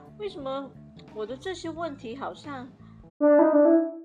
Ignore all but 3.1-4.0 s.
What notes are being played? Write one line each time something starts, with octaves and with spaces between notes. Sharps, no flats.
D4
E4
D#4
D4
E4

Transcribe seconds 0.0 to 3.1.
为什么我的这些问题好像